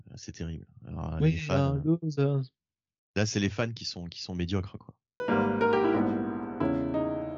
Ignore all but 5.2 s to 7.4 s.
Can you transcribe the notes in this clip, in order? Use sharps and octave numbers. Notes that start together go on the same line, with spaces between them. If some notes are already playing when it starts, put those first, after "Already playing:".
Already playing: B4
G#1 G#2 G3 A#3
A#4
G4
E4
A#1 G#2 G3 B3
E2 C#3 G#3 C#4 E4
D#4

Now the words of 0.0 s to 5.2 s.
c'est terrible. Alors, We les fans, losers. Là, c'est les fans qui sont, qui sont médiocres, quoi.